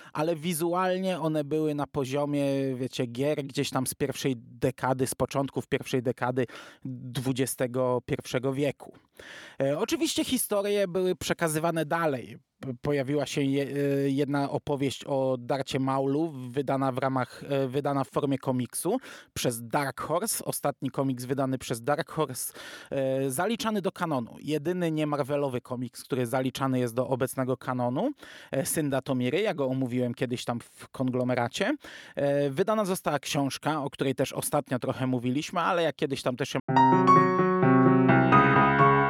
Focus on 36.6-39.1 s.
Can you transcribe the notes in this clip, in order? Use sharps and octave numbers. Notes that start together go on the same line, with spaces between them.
C3
A#5
F#3
C#6
F#3
F#3
C3
F#3
C2
C#2 D#6
C#2
C#3 C#6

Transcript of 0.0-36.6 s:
ale wizualnie one były na poziomie, wiecie, gier gdzieś tam z pierwszej dekady, z początków pierwszej dekady XXI wieku. Oczywiście historie były przekazywane dalej pojawiła się e, jedna opowieść o Darcie Maulu, wydana w ramach, e, wydana w formie komiksu przez Dark Horse. Ostatni komiks wydany przez Dark Horse, e, zaliczany do kanonu. Jedyny nie Marvelowy komiks, który zaliczany jest do obecnego kanonu. Synda Tomiry, ja go omówiłem kiedyś tam w konglomeracie. Wydana została książka, o której też ostatnio trochę mówiliśmy, ale ja kiedyś tam też ją